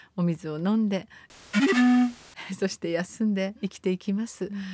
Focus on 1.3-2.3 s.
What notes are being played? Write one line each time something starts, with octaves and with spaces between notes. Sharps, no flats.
G#3
C#4
G4
B3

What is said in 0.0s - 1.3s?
お水を飲んで